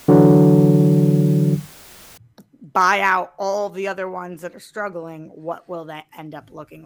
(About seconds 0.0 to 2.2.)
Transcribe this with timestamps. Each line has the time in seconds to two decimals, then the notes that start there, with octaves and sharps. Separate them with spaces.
0.08 D3 E3 F#3